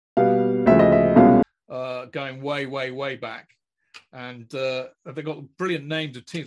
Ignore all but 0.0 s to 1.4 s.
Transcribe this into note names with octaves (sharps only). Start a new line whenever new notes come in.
B2 G3 B3 F5
D2 C#3 F3 E5
D#5
E5
C2 B2 G#3 C#4 F4 F5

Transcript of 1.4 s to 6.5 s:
uh, going way, way, way back and uh, they've got brilliant names of teams.